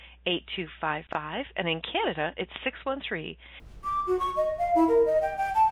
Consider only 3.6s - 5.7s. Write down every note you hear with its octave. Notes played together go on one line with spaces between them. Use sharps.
D6
F#4
C#6
D#5
F5
E4
A#4
D#5
G5
G5
A5